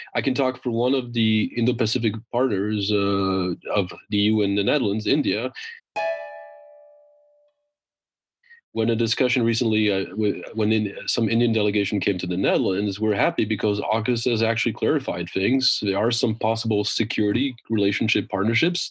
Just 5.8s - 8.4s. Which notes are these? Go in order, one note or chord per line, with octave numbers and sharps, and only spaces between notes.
D5 E5 G#5